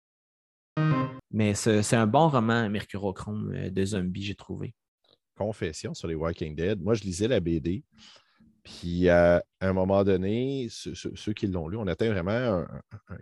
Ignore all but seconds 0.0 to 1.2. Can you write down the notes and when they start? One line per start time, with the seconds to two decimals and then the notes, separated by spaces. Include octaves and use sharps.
0.77 D#3
0.91 C3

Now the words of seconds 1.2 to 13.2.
Mais c'est un bon roman, Mercurochrome euh, de zombies, j'ai trouvé. Confession sur les Walking Dead. Moi, je lisais la BD. Puis, euh, à un moment donné, ceux, qui l'ont lu, on atteint vraiment un, un